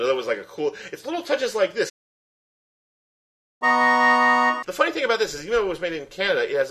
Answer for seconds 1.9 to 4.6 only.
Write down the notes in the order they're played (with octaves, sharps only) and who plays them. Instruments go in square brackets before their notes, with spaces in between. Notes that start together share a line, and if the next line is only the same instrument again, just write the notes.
[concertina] B3 D#5 A#5 C#6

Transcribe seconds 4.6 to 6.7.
The funny thing about this is, even though it was made in Canada, it has